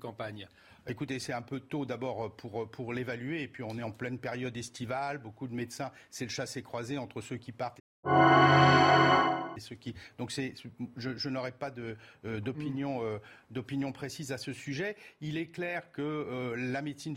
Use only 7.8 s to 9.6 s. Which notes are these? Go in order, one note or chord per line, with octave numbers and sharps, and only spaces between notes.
F2 C#3 E4 F#4 C6 F#6